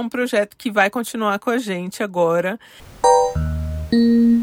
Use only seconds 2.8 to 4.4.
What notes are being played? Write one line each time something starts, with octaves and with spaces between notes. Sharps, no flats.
B4 D5 G5 A#5
D#2
A#3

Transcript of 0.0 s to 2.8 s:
é um projeto que vai continuar com a gente agora,